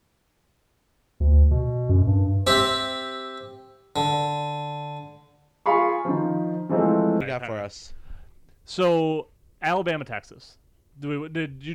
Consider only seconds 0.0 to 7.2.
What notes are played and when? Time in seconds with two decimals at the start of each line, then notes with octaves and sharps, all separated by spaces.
1.20 D2
1.51 B2
1.89 F#2
2.07 G2
2.47 C4 G4 E5 G5
3.96 D3
5.66 F4 G#4 F5 B5 C#6
6.05 D#3 F3
6.69 E3 F3 G#3 A3 C4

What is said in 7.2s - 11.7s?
what do you got for us? So Alabama, Texas. Do we, did you?